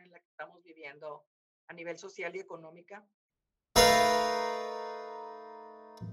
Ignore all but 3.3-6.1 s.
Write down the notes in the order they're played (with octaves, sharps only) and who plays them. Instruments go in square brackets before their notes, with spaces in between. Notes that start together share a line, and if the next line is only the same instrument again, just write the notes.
[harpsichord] A3 D#4 A#4 B4 F5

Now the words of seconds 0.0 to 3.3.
en la que estamos viviendo a nivel social y económica,